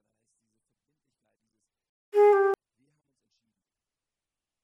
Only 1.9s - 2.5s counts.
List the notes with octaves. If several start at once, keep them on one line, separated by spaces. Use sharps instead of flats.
G#4
G4